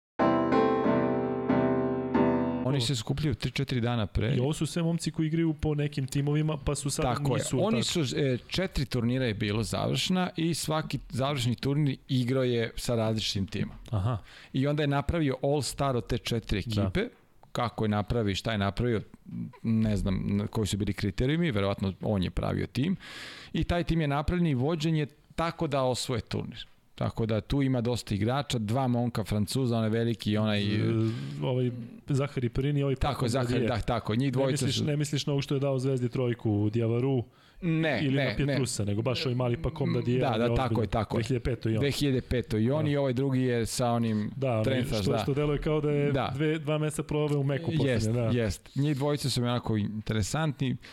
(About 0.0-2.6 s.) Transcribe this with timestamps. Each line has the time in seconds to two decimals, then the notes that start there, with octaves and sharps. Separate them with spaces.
0.19 E2 C3 G3 C4 E4
0.52 A3 C4
0.84 E2 C3 G3
1.49 E2 C3 G3
2.14 E2 C3 G3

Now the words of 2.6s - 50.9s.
Oni se skupljaju 3-4 dana pre. I ovo su sve momci koji igraju po nekim timovima, pa su sad Tako je. nisu... Oni tako. su, e, četiri turnira je bilo završna i svaki završni turnir igrao je sa različitim timom. Aha, I onda je napravio all star od te četiri ekipe. Da. Kako je napravio šta je napravio, ne znam koji su bili kriterijumi, verovatno on je pravio tim. I taj tim je napravljen i vođen je tako da osvoje turnir. Tako da tu ima dosta igrača, dva monka Francuza, onaj veliki i onaj... E, ovaj Zahari Perini, ovaj Tako, Paco Zahar, Nadije. da, tako, njih Ne dvojica misliš, su... ne misliš na ovog što je dao Zvezdi trojku, Dijavaru Ne, ili ne, na ne. Pietrusa, nego baš ovaj mali Pakom da Dijeva. Da, da, tako je, tako je. 2005. i on. 2005. I on Da. i ovaj drugi je sa onim Da, onaj Trenfaš, što, da. što deluje kao da je Da. dve, dva meseca proveo u Meku Jest, posljednje. Da. jest. Njih dvojice su mi onako interesantni.